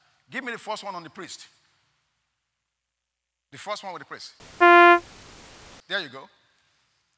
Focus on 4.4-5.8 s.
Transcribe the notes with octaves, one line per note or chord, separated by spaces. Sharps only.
F4